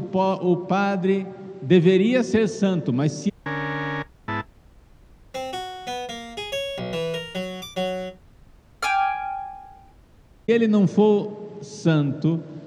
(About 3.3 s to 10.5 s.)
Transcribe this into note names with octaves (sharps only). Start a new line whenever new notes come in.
D3 C#4 A#4 G#5
G#2 B3 E4 A5
C4
F#4
B3
A#3
G#4
C#5
B1
E3
A#4
F#3
D6
F#3
G5 G#5 D6 F6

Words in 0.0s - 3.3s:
o, o padre deveria ser santo, mas se